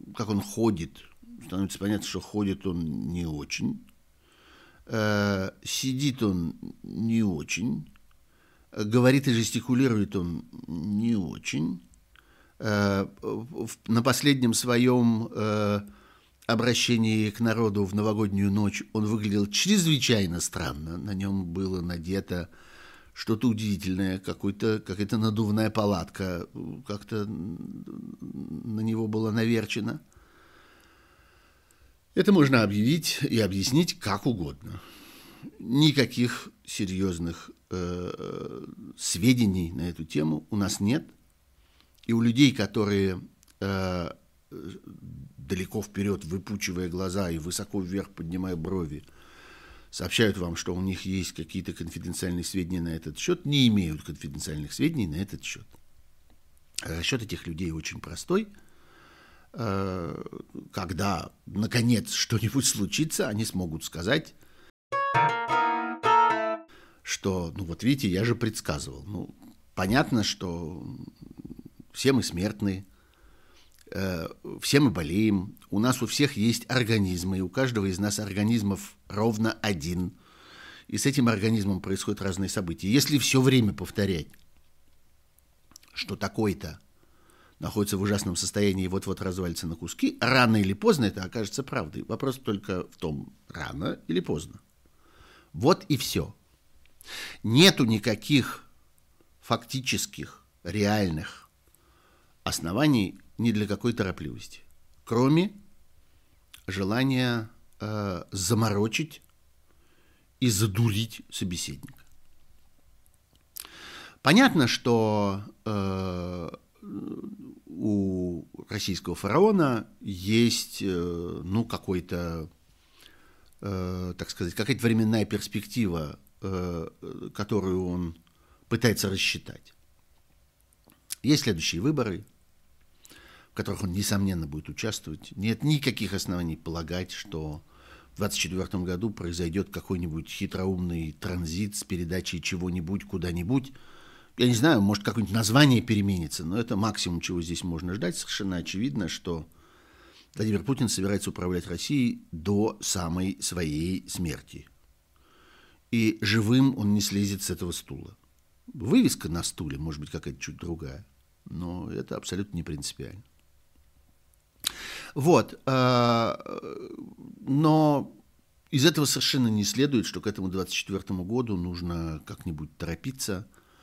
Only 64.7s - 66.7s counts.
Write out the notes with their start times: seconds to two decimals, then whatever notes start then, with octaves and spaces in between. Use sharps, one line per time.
64.92 C#5
65.14 D3 D#3 F3 D4
65.29 A#3
65.48 A#3 B3 D#4 E4
66.03 A#3 D#4 A4 A#4
66.30 A3 E4